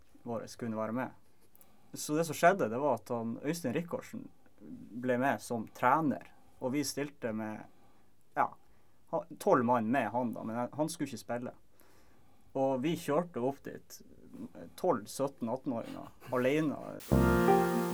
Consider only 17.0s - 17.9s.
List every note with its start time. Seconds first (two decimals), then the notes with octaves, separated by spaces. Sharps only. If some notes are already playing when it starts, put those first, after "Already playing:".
17.12 C2 F3 A#3
17.48 G4 G5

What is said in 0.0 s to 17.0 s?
våre kunne være med. Så det som skjedde, det var at han, Øystein Rikardsen ble med som trener. Og vi stilte med ja, tolv mann med han, da, men han skulle ikke spille. Og vi kjørte opp dit, 12-17-18-åringer, alene